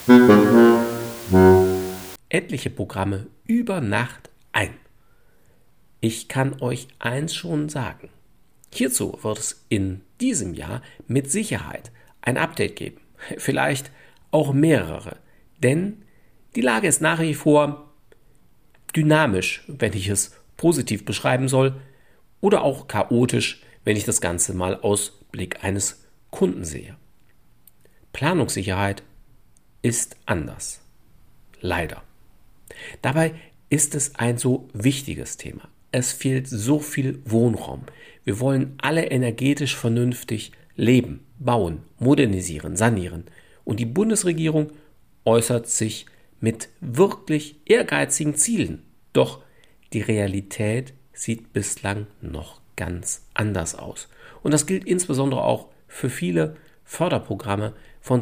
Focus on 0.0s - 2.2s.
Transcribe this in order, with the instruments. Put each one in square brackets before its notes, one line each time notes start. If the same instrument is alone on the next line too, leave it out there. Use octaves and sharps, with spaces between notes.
[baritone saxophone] B2
G#2
A#2
F#2